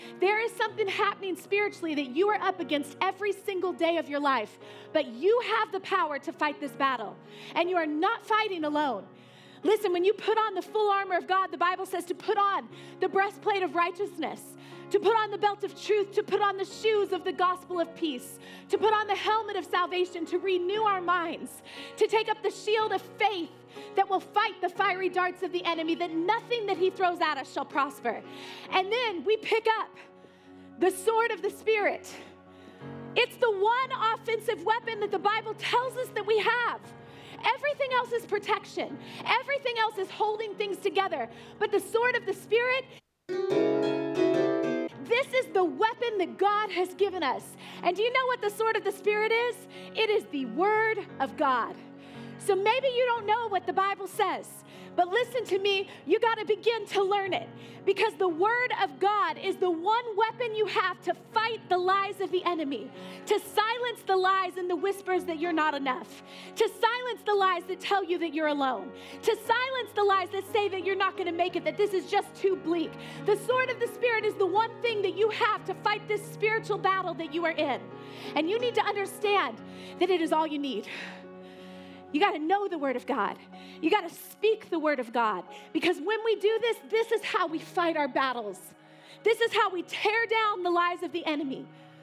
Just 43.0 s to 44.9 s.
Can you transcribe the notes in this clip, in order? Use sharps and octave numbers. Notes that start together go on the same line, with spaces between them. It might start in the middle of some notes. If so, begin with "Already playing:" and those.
F#4 G4
C#3 G#3 E4 A#4
G#5 A5
E4 F#4 D#5 E5
G4 A4 C5 D5
B3 C5 D6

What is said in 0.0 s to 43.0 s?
there is something happening spiritually that you are up against every single day of your life. But you have the power to fight this battle, and you are not fighting alone. Listen, when you put on the full armor of God, the Bible says to put on the breastplate of righteousness to put on the belt of truth, to put on the shoes of the gospel of peace, to put on the helmet of salvation, to renew our minds, to take up the shield of faith that will fight the fiery darts of the enemy, that nothing that he throws at us shall prosper. And then we pick up the sword of the Spirit. It's the one offensive weapon that the Bible tells us that we have. Everything else is protection, everything else is holding things together. But the sword of the Spirit,